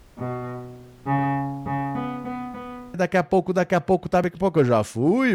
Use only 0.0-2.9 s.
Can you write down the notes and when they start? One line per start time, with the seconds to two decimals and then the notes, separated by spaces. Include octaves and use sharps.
0.19 B2
1.06 C#3
1.66 C#3
1.95 B3
2.25 B3
2.54 B3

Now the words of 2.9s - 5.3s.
daqui a pouco. Daqui a pouco, tá? Daqui a pouco eu já fui.